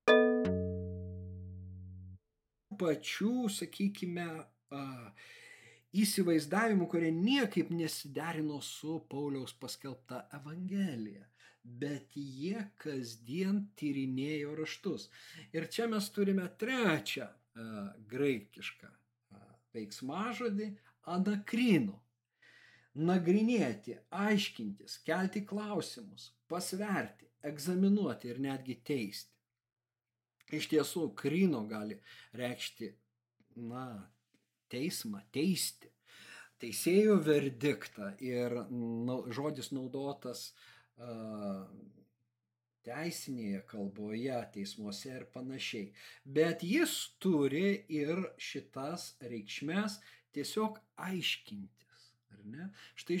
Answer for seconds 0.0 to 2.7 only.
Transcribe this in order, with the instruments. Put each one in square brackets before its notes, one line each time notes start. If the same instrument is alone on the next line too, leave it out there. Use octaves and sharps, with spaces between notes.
[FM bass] B3 [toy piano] A4 D#5
[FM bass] F#2